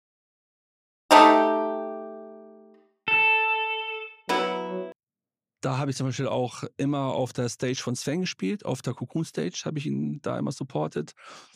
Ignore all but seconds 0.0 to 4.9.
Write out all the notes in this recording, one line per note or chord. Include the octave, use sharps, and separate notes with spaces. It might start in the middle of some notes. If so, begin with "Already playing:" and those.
A3 D#4 G4
A4
F#3 B3 E4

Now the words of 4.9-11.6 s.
Da habe ich zum Beispiel auch immer auf der Stage von Sven gespielt, auf der Cocoon Stage habe ich ihn da immer supportet.